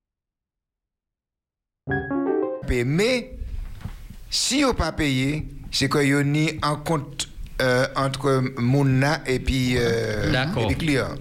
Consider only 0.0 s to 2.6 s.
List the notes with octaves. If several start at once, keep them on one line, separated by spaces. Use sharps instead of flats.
D2 G2 C#3 G4 F#5 G#6
C2
C#4 F4
D#4 F#4 G4 A4
C5